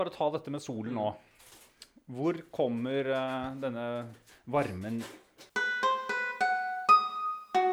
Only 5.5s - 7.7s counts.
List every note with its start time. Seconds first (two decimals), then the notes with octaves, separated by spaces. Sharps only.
5.56 B4
5.83 C5
6.09 B4
6.41 F#5
6.89 D#6
7.55 F#4